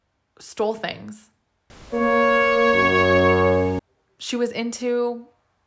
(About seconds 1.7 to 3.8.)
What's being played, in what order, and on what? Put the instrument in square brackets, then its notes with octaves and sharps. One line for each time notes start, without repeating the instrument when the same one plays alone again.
[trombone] A#3 [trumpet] C#5
[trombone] F#2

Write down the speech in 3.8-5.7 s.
She was into